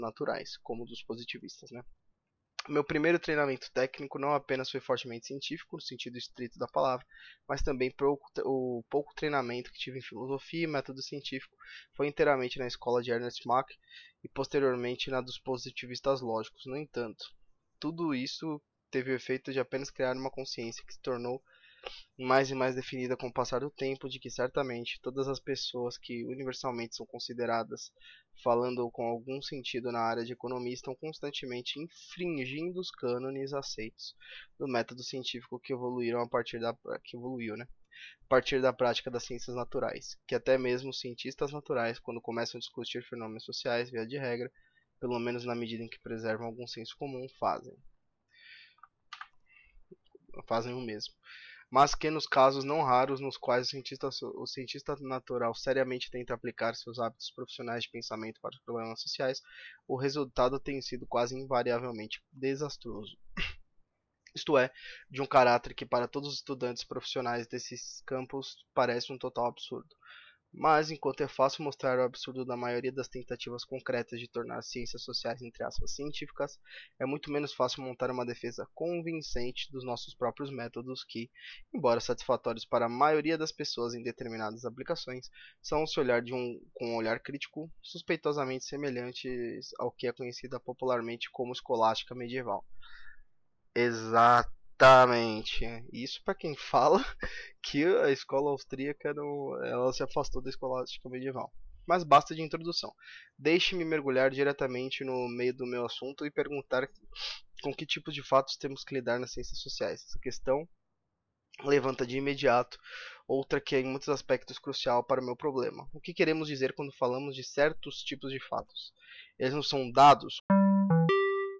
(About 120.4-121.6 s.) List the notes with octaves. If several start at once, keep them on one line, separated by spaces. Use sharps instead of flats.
G3
E3
G4